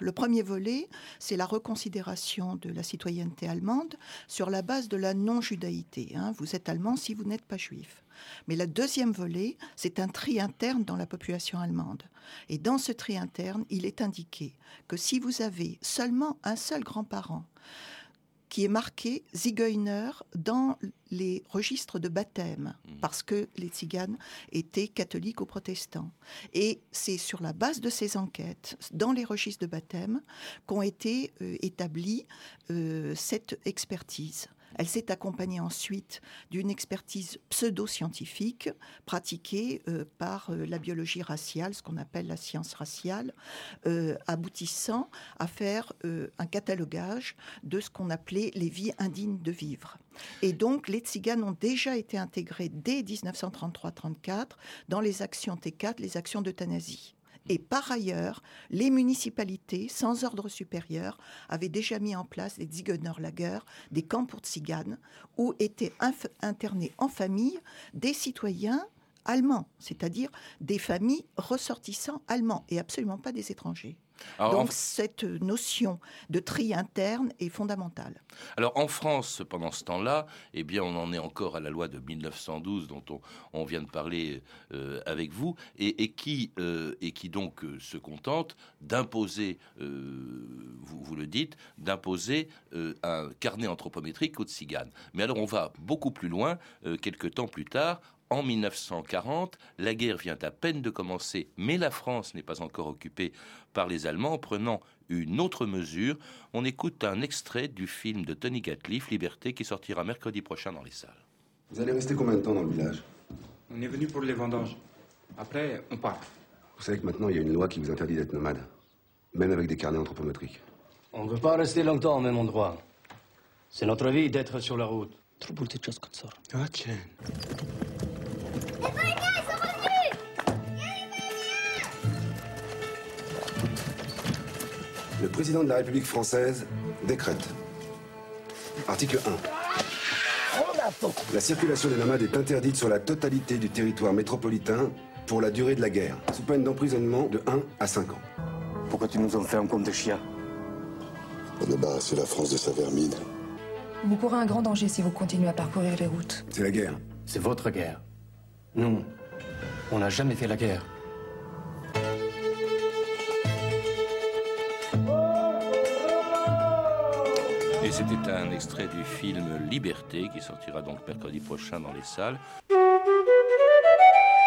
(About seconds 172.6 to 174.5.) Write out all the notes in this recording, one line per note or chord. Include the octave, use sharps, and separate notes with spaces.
G4
F#4
G4
B4
B4
C#5
D5
E5
F#5
G5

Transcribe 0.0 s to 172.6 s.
Le premier volet, c'est la reconsidération de la citoyenneté allemande sur la base de la non-judaïté. Hein. Vous êtes allemand si vous n'êtes pas juif. Mais le deuxième volet, c'est un tri interne dans la population allemande. Et dans ce tri interne, il est indiqué que si vous avez seulement un seul grand-parent, qui est marqué Zigeuner dans les registres de baptême, hmm. parce que les tziganes étaient catholiques ou protestants. Et c'est sur la base de ces enquêtes, dans les registres de baptême, qu'ont été euh, établies euh, cette expertise. Elle s'est accompagnée ensuite d'une expertise pseudo-scientifique pratiquée euh, par euh, la biologie raciale, ce qu'on appelle la science raciale, euh, aboutissant à faire un catalogage de ce qu'on appelait les vies indignes de vivre. Et donc, les tziganes ont déjà été intégrés dès 1933-34 dans les actions T4, les actions d'euthanasie. Et par ailleurs, les municipalités, sans ordre supérieur, avaient déjà mis en place des Zigeunerlager, des camps pour tziganes, où étaient internés en famille des citoyens allemands, c'est-à-dire des familles ressortissants allemands et absolument pas des étrangers. Donc cette notion de tri interne est fondamentale. Alors en France, pendant ce temps-là, eh bien, on en est encore à la loi de 1912 dont on, vient de parler euh, avec vous, et, qui, euh, et qui donc euh, se contente d'imposer, vous, vous, le dites, d'imposer un carnet anthropométrique aux tziganes. Mais alors on va beaucoup plus loin, quelques temps plus tard, en 1940. La guerre vient à peine de commencer, mais la France n'est pas encore occupée par les Allemands. En prenant une autre mesure, on écoute un extrait du film de Tony Gatliff, Liberté, qui sortira mercredi prochain dans les salles. Vous allez rester combien de temps dans le village? On est venu pour les vendanges. Après, on part. Vous savez que maintenant, il y a une loi qui vous interdit d'être nomade, même avec des carnets anthropométriques. On ne veut pas rester longtemps au même endroit. C'est notre vie d'être sur la route. Le président de la République française décrète. Article 1. La circulation des nomades est interdite sur la totalité du territoire métropolitain pour la durée de la guerre, sous peine d'emprisonnement de 1 à 5 ans. Pourquoi tu nous enfermes comme des chiens Pour débarrasser la France de sa vermine. Vous courez un grand danger si vous continuez à parcourir les routes. C'est la guerre. C'est votre guerre. Nous, on n'a jamais fait la guerre. Et c'était un extrait du film Liberté qui sortira donc mercredi prochain dans les salles